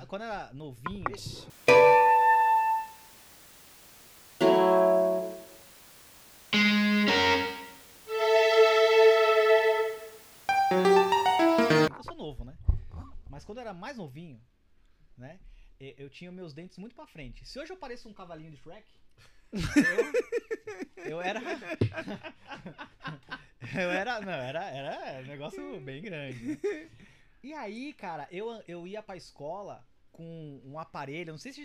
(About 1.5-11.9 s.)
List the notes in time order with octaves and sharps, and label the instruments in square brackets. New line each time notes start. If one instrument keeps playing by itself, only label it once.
[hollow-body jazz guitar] B4 D5 [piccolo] A5
[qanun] F#3 A3 E4 C#5
[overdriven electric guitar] G#3
C#4 A#4
[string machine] A4 E5
[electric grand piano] G5
F#3
G4
A5
A#5
F#5
E4
A#3
D#3